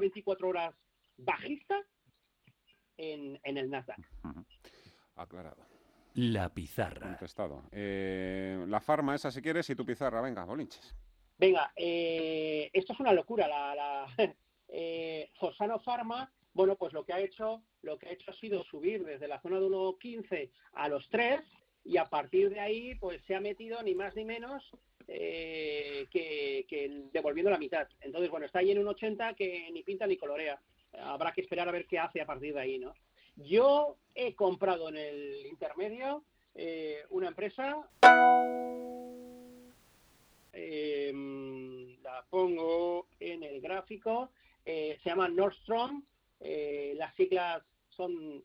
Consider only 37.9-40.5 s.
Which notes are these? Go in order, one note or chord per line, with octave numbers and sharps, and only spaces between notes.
B3 E4 F#5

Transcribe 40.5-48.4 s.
eh, la pongo en el gráfico, eh, se llama Nordstrom, las siglas son